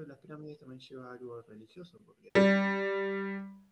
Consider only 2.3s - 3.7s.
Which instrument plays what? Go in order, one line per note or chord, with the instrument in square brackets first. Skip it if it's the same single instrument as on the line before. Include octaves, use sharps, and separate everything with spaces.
[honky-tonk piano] G3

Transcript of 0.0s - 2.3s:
de las pirámides también lleva a algo religioso, porque